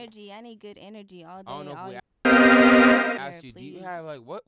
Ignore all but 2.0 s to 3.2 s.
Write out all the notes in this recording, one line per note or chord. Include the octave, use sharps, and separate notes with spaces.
B3 C4 G4 A#4 D#5 F5